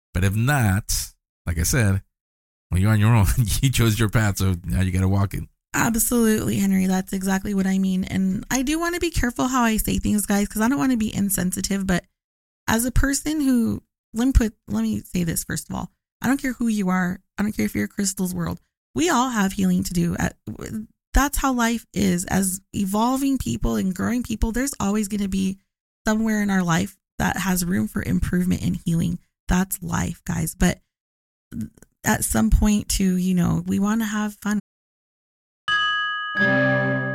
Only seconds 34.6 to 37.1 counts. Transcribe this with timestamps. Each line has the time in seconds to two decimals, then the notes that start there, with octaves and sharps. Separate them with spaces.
35.68 D#6 G#6 F#7
36.37 C3 G3 G#6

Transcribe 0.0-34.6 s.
But if not, like I said, when you're on your own. you chose your path, so now you got to walk it. Absolutely, Henry. That's exactly what I mean. And I do want to be careful how I say things, guys, because I don't want to be insensitive. But as a person who, let me put, let me say this first of all. I don't care who you are. I don't care if you're Crystal's world. We all have healing to do. That's how life is. As evolving people and growing people, there's always going to be somewhere in our life that has room for improvement and healing. That's life, guys. But at some point to you know we want to have fun.